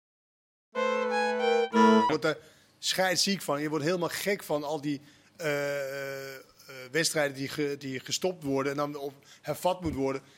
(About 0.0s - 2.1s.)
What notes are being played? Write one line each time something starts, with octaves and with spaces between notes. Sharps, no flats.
A3 B4 C5
G#5
A#4 G5
A2 A3 A#4 B5